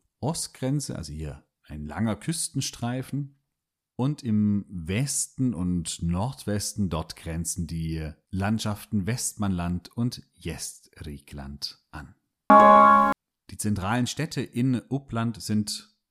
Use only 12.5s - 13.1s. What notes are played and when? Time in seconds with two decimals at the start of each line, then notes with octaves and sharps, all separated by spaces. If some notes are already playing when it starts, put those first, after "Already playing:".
Already playing: G#3 C#4
12.60 C#5